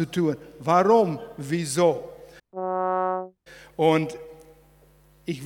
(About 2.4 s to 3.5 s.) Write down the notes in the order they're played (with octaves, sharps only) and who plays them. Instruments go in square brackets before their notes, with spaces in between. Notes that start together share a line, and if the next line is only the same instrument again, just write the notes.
[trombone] F#3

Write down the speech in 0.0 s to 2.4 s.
tun. Warum? Wieso?